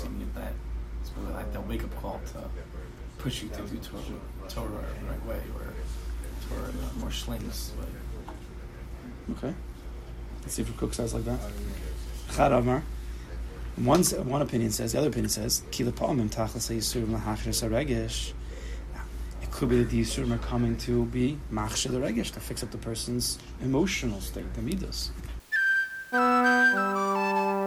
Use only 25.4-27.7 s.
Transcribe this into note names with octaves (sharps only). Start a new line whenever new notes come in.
A6
G6
B3 G6
E6
G6
G3 E6 G6
D6
A5
A5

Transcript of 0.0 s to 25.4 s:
You need that. It's really like that wake up call to push you to do Torah, Torah the right way, or Torah uh, more way. Okay. Let's see if Kook says like that. Chad Amar. One, one opinion says, the other opinion says, It could be that the Yisurim are coming to be machshe the regish, to fix up the person's emotional state, the midas.